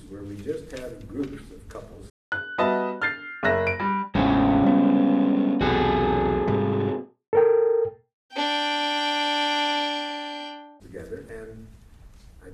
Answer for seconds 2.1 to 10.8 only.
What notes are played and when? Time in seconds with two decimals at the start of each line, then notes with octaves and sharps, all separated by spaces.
2.32 F#6
2.58 G3 B3 F#4 D#5 E5 A5
3.02 F6 G6 A6 C7
3.43 F#1 A#3 A#4 E5 F#6 A#6
3.67 D7
3.80 G3
4.15 A1 E2 G#3 C4 C#4
4.63 G3 B3
5.61 B1 E2 C3 F#4 G#4 A4
6.48 G#2 C3 G3
7.33 A4 A#4 G5
8.34 D4 G5